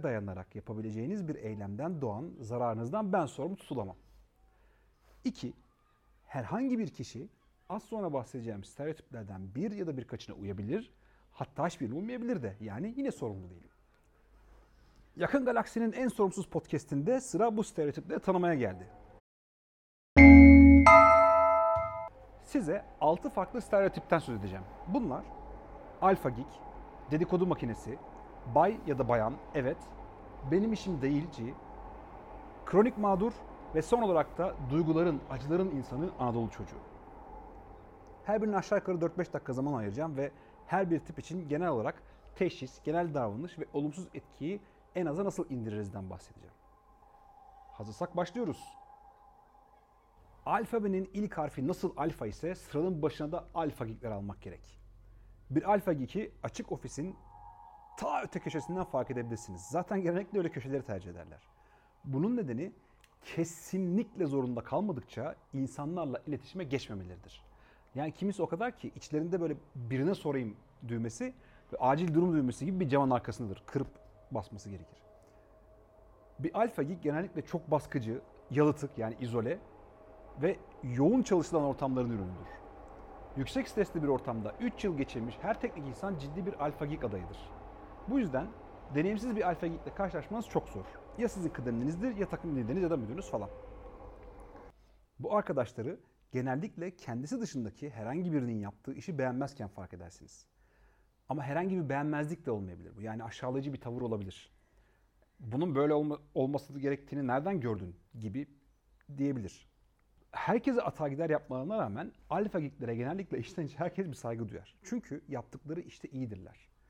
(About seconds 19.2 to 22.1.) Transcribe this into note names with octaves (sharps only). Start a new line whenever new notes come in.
D#2 C#4 C7 C#7
E5 A5 B5 D#6 E6 C7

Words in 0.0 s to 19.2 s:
dayanarak yapabileceğiniz bir eylemden doğan zararınızdan ben sorumlu tutulamam. 2. Herhangi bir kişi az sonra bahsedeceğim stereotiplerden bir ya da birkaçına uyabilir, hatta hiçbirine uymayabilir de. Yani yine sorumlu değilim. Yakın Galaksinin en sorumsuz podcastinde sıra bu stereotipleri tanımaya geldi.